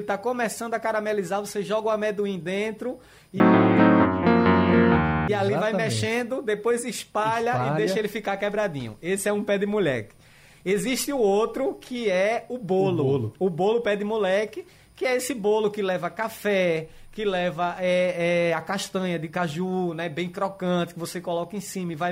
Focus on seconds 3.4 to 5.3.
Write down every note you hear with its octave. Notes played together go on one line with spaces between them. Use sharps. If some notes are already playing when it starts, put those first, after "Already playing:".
Already playing: A2 F#3 A3 C4 D#4
A2
F#3 A3 C4 D#4
F#2
F3 A#3
F#2
F3 A#3
D#2